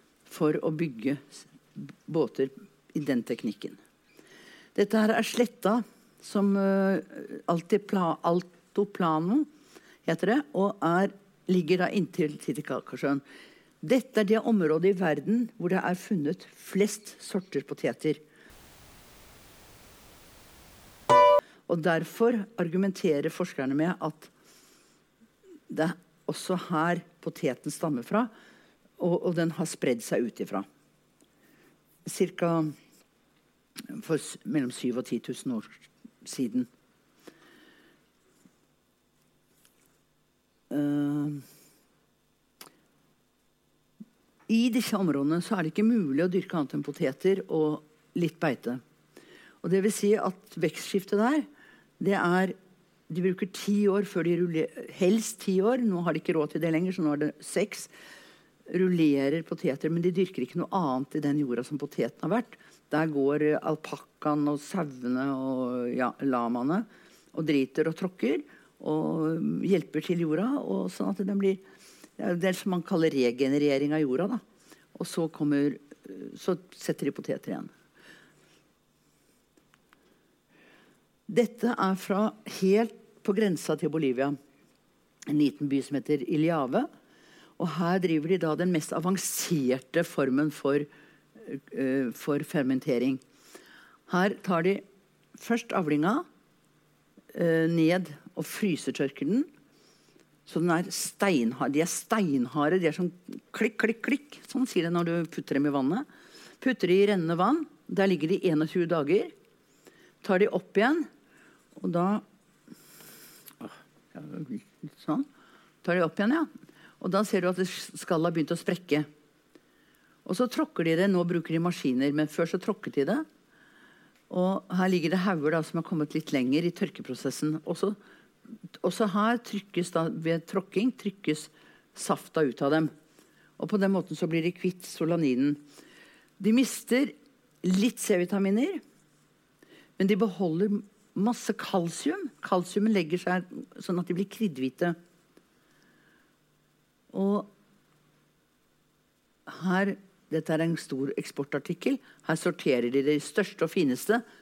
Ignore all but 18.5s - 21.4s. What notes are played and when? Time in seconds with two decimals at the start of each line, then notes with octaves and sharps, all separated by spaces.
21.10 B4 D5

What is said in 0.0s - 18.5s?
for å bygge båter i den teknikken. Dette her er sletta som uh, Altoplano heter det, og er, ligger da inntil Titicacasjøen. Dette er det området i verden hvor det er funnet flest sorter poteter.